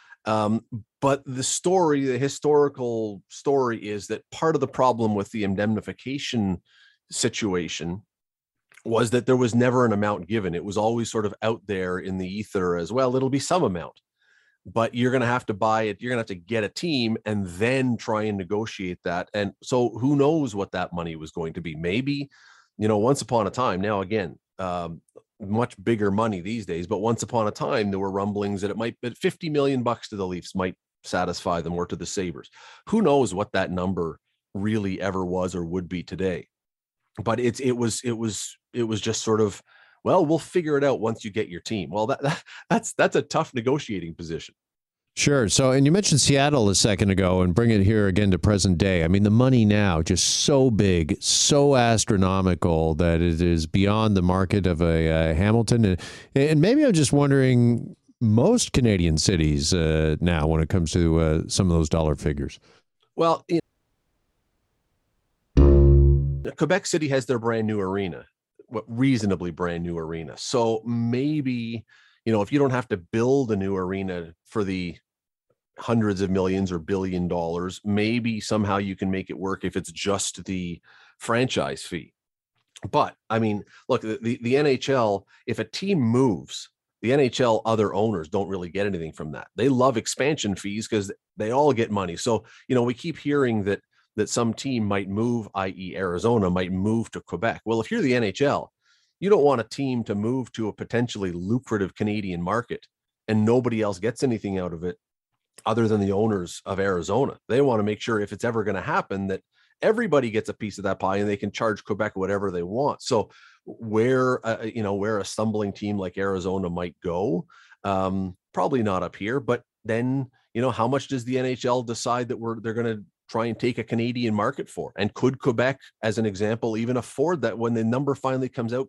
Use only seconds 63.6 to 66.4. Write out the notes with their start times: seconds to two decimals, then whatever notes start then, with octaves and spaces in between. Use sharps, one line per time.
65.57 C#2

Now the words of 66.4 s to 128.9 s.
know, Quebec City has their brand new arena, what reasonably brand new arena. So maybe, you know, if you don't have to build a new arena for the hundreds of millions or billion dollars, maybe somehow you can make it work if it's just the franchise fee. But I mean, look, the, the, the NHL, if a team moves, the NHL other owners don't really get anything from that. They love expansion fees because they all get money. So, you know, we keep hearing that that some team might move, i.e., Arizona might move to Quebec. Well, if you're the NHL, you don't want a team to move to a potentially lucrative Canadian market and nobody else gets anything out of it other than the owners of Arizona. They want to make sure if it's ever going to happen that everybody gets a piece of that pie and they can charge Quebec whatever they want. So where uh, you know where a stumbling team like Arizona might go, um, probably not up here, but then you know how much does the NHL decide that we're they're going to try and take a Canadian market for? And could Quebec, as an example, even afford that when the number finally comes out?